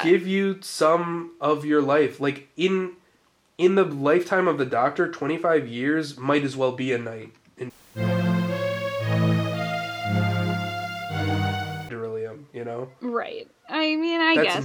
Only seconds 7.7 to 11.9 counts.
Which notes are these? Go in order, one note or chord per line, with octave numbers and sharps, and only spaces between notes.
A2 F3 C5
C#5
A2 E3 D#5
F5
G#2 F3 F5
G2 D#3 F#5